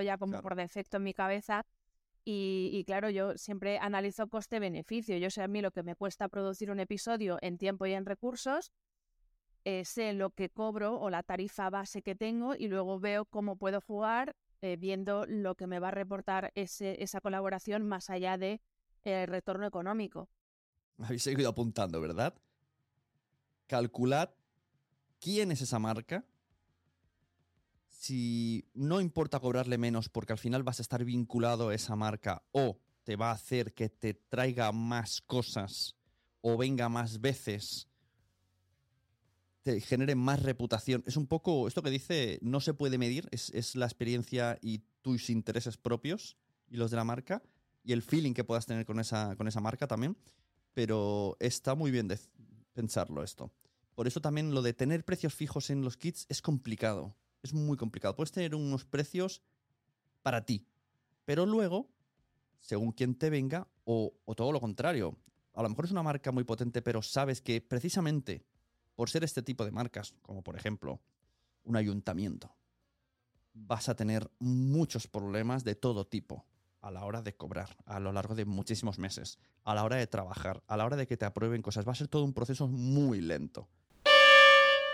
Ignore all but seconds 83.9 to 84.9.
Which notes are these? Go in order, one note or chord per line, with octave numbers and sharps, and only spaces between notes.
C#5 D5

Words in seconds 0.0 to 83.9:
ya como por defecto en mi cabeza y, claro, yo siempre analizo coste-beneficio. Yo sé a mí lo que me cuesta producir un episodio en tiempo y en recursos, eh, sé lo que cobro o la tarifa base que tengo y luego veo cómo puedo jugar eh, viendo lo que me va a reportar ese, esa colaboración más allá de el retorno económico. Habéis seguido apuntando, ¿verdad? Calculad quién es esa marca, si no importa cobrarle menos porque al final vas a estar vinculado a esa marca o te va a hacer que te traiga más cosas o venga más veces, te genere más reputación. Es un poco, esto que dice, no se puede medir, es, la experiencia y tus intereses propios y los de la marca y el feeling que puedas tener con esa, con esa marca también. Pero está muy bien pensarlo esto. Por eso también lo de tener precios fijos en los kits es complicado es muy complicado. Puedes tener unos precios para ti, pero luego, según quien te venga, o, todo lo contrario, a lo mejor es una marca muy potente, pero sabes que precisamente por ser este tipo de marcas, como por ejemplo un ayuntamiento, vas a tener muchos problemas de todo tipo a la hora de cobrar, a lo largo de muchísimos meses, a la hora de trabajar, a la hora de que te aprueben cosas. Va a ser todo un proceso muy lento.